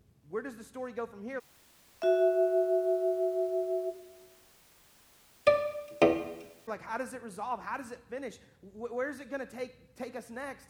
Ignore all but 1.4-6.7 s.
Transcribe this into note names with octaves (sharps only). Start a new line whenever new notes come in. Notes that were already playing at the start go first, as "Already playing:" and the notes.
F#4 E5
D5
E2